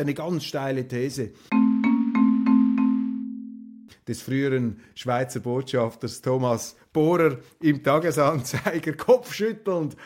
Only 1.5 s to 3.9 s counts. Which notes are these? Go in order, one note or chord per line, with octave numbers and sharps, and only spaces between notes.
A3 C4
A#3 C#4
A3 C4
A3 C4
A3 C4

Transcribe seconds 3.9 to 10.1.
des früheren Schweizer Botschafters Thomas Bohrer im Tagesanzeiger. Kopfschüttelnd